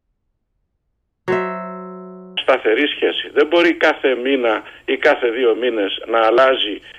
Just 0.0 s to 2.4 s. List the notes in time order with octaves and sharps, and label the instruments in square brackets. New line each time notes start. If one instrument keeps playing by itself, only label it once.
[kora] F#3 C5 E5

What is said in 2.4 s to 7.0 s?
σταθερή σχέση. Δεν μπορεί κάθε μήνα ή κάθε δύο μήνες να αλλάζει